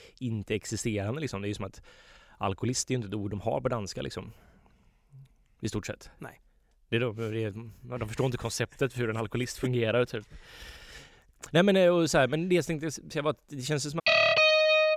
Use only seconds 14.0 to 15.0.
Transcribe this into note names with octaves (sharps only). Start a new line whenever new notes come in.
D#5 E5
D#5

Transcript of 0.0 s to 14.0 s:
inte existerande liksom. Det är ju som att alkoholist är ju inte ett ord de har på danska liksom. I stort sett. Nej. Det är då, det är, de förstår inte konceptet för hur en alkoholist fungerar typ. Nej men, eh, och så här, men det jag tänkte var att det känns som